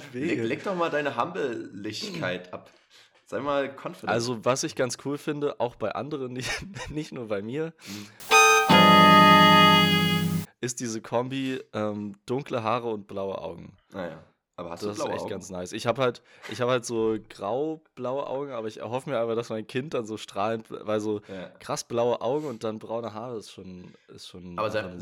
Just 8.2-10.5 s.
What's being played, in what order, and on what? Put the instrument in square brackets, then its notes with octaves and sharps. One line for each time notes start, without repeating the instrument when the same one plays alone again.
[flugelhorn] A4 [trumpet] G5 [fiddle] D#6
[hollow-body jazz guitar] E2 G2 F3 [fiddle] G#4 [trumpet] D#5 [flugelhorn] A5